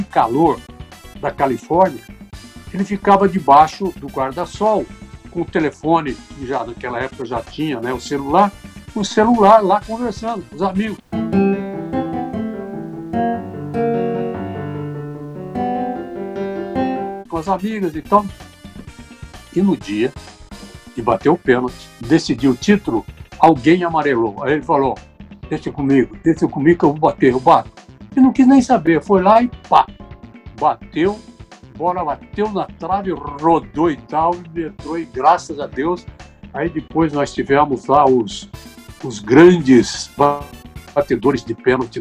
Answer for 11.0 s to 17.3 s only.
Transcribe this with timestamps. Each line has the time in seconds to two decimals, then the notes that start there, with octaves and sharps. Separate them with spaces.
11.12 E3 A3
11.32 G3 C4
11.53 G3
11.73 E3
11.93 E3 C4
12.13 B3 C4
12.33 A3 C4
12.53 G3
12.73 E3
12.93 E3
13.13 F#3 A#3
13.34 G2
13.54 D3
13.74 D3 A#3
13.94 F#3
14.15 F#3
14.34 G2
14.55 D3
14.74 D3
14.94 D3
15.15 D3
15.35 F#3
15.55 G3 B3
15.75 C4
15.96 F4
16.16 G3
16.36 G3
16.56 F4
16.75 G3 C4
16.96 G3